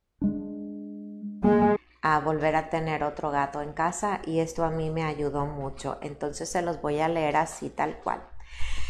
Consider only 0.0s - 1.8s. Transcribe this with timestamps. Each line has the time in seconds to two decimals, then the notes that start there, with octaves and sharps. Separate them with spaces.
0.22 G#3 D4
1.44 G#3 A#3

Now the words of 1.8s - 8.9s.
a volver a tener otro gato en casa y esto a mí me ayudó mucho. Entonces se los voy a leer así tal cual.